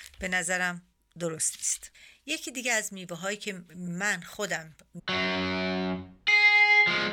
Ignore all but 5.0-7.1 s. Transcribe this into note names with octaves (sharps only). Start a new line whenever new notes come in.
F#2 F#3
G#4 C7
F3 G#3